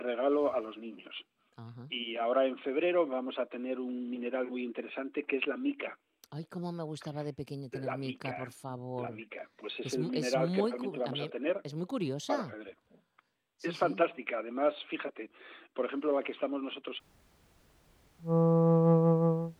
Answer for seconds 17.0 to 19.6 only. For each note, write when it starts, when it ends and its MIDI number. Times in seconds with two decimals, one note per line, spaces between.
18.21 19.46 52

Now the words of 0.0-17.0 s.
regalo a los niños. Y ahora en febrero vamos a tener un mineral muy interesante que es la mica. Ay, cómo me gustaba de pequeño tener mica, por favor. La mica, pues es, el mineral muy, que vamos a tener. Es muy curiosa. es fantástica. Además, fíjate, por ejemplo, la que estamos nosotros